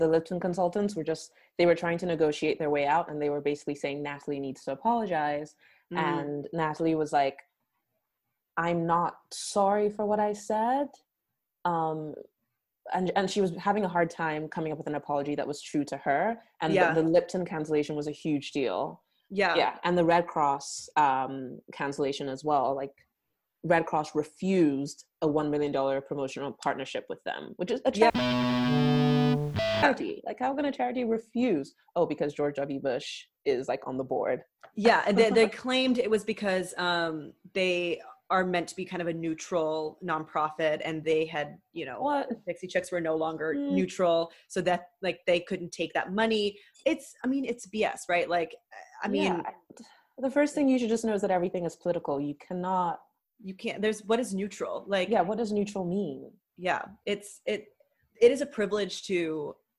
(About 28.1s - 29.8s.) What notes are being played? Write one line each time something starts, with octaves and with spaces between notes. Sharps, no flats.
B3 D#5
D3
G#2 E5